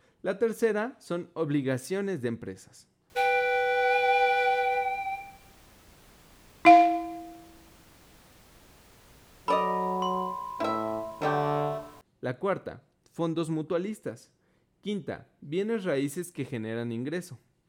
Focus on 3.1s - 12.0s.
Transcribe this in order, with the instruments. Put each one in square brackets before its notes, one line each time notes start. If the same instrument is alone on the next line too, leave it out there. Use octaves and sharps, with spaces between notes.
[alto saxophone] B4 [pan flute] G5
[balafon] E4 F5
[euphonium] F#3 [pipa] A4 D5 D#5 [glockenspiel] B5
[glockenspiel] C6
[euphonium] A2 [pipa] E4 E5
[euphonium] D3 [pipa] F#3 A3 G4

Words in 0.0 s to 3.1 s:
La tercera son obligaciones de empresas.